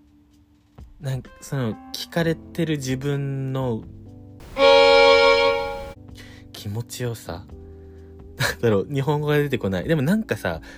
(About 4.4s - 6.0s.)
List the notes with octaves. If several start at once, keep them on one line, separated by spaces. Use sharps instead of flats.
C#4 A#4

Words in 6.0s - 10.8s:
気持ちよさなんだろう日本語が出てこないでもなんかさ